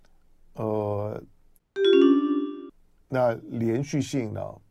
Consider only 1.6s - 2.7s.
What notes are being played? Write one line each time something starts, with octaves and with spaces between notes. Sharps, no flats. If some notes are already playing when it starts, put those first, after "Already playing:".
G4
F4
C#4
D4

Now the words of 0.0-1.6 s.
呃，